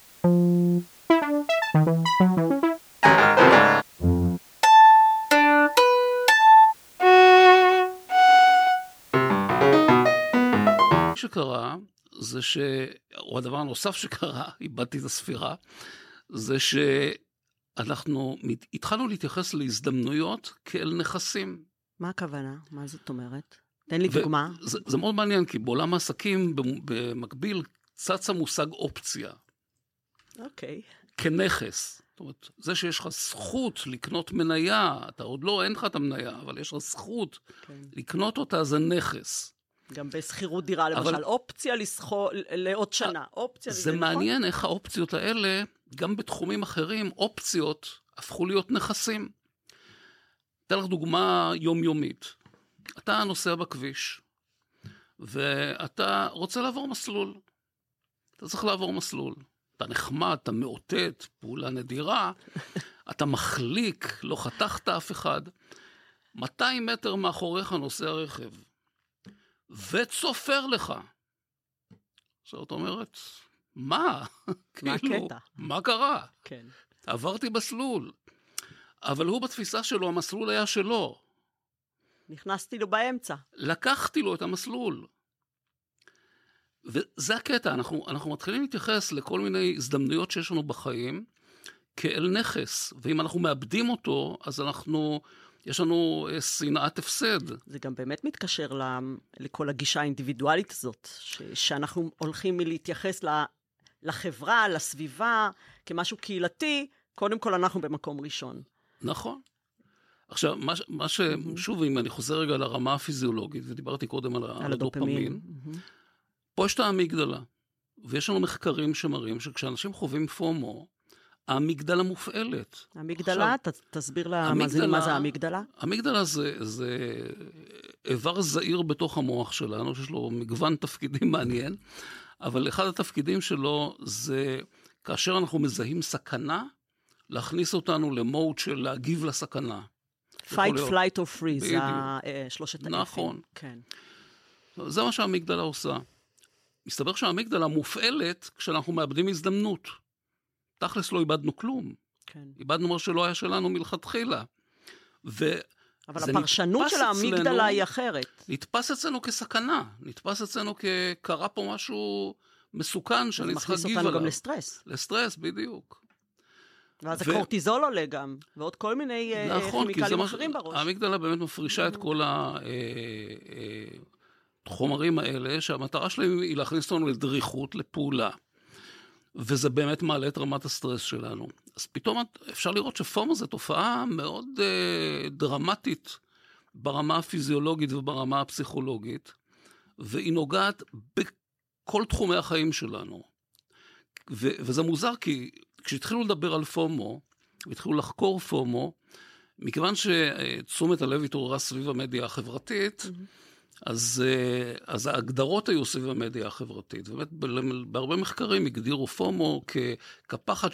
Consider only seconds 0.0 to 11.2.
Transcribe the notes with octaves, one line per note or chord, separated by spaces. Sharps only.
F3
E4
D4
E5
A5
D#3
E3
B5
F#3
E3
C#4
E4
A1 F#2 G#5 A#5
G#2 D#3 A#4 F6
B1 C3 D#3 F3 B4 C5
C#2 G#2 A3 D5
F2
A5
D4
B4
A5
F#4
F#5
C3
G2
B1
C#3
D#4
B2
D#5
B3
G#2
E5
C6
E2